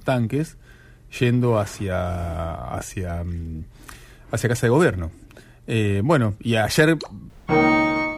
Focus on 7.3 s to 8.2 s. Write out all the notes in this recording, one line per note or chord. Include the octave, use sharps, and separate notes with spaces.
C#2 D#3 A#3 D#4 C#6